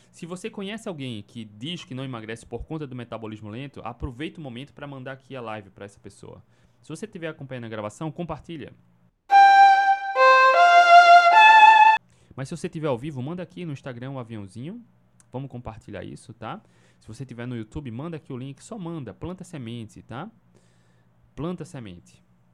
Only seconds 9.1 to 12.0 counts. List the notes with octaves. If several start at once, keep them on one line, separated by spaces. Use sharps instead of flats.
G5
C5
F5
A5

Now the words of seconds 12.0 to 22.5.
Mas se você estiver ao vivo, manda aqui no Instagram um aviãozinho. Vamos compartilhar isso, tá? Se você estiver no YouTube, manda aqui o link. Só manda. Planta semente, tá? Planta semente.